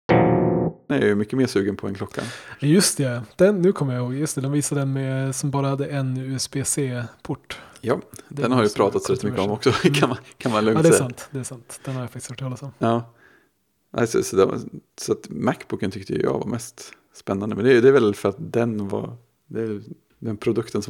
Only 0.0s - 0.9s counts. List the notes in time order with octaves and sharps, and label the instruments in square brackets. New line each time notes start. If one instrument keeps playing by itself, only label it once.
[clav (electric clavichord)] A#1 E2 B2 D#3 F3 F#3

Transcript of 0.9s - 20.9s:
är jag ju mycket mer sugen på än klockan. Just det, den, nu kommer jag ihåg. Just det, de visade den med, som bara hade en USB-C-port. Ja, den var har ju pratats rätt mycket om också, kan man, kan man Ja, lugnt det är säga. sant. Det är sant. Den har jag faktiskt hört talas om. Ja. Alltså, så, var, så att Macbooken tyckte jag var mest spännande. Men det är, det är väl för att den var den produkten som